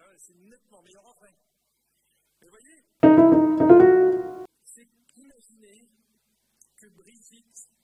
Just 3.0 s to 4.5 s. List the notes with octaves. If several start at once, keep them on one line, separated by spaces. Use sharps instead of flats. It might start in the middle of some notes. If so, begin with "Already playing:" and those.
D#4
E4
D#4
D#4
F4
F#4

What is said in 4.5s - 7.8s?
c'est imaginer que Brigitte